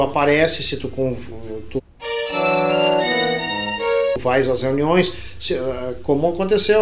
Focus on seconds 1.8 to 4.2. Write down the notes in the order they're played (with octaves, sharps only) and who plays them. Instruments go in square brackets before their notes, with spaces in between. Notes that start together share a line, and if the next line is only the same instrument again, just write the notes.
[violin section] A#4 D5
[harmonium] E3 F#3 D4 [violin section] D6 E6
[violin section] F6
[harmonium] A#2 E3 B3 [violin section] F#5 A#6
[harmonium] G#2 [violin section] A#5
[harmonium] A#4 [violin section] C#5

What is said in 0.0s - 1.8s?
aparece, se tu, tu